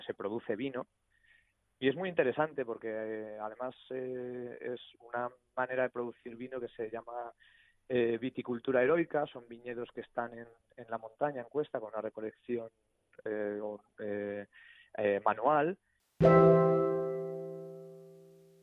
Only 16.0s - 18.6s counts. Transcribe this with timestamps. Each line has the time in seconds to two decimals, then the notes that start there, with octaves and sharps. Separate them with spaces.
16.21 E3 G4 C5 E5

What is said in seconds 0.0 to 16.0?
se produce vino. Y es muy interesante porque eh, además eh, es una manera de producir vino que se llama viticultura heroica. Son viñedos que están en, en, la montaña, en cuesta, con una recolección manual